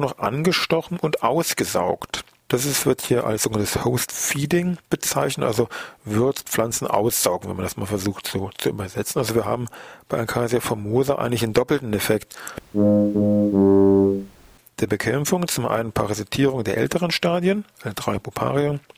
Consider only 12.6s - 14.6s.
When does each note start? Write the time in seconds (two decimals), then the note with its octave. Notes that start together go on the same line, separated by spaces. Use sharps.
12.75 G#2
13.14 G#2
13.53 G2